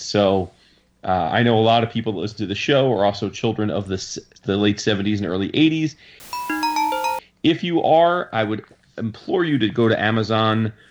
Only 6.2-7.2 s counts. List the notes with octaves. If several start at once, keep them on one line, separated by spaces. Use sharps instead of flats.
B5
D#4
A#5
A5
C5
A#5